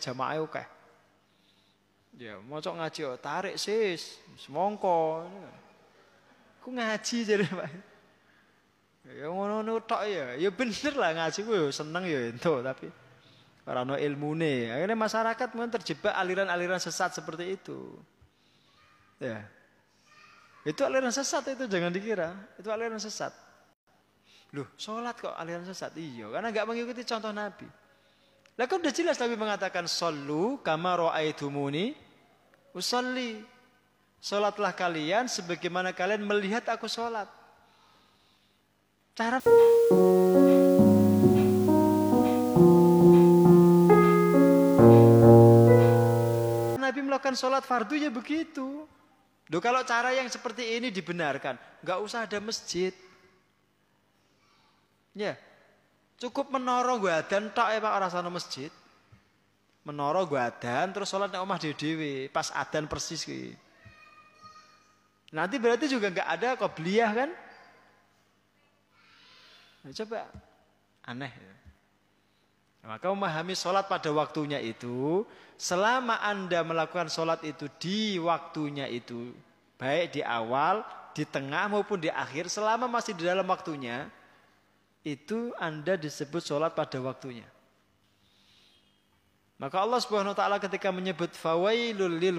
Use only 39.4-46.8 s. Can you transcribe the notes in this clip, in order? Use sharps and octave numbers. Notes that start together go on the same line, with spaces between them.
A#4
F#3
C#4
G#2
B2
D#4
B3
F3
F3
F3
G#4
C#4
A#2
A#2
B4